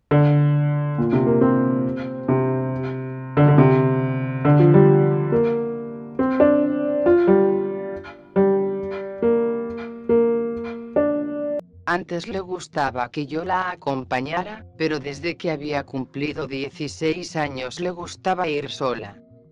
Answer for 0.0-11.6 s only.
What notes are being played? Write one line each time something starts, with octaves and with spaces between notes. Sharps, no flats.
D3
A#2
C3
A#3
C4
C3
D3
D3
C3
D3
F3
G3
A#3
C4
D4
F4
G3
G3
A#3
A#3
D4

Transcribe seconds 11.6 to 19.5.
Antes le gustaba que yo la acompañara, pero desde que había cumplido 16 años le gustaba ir sola.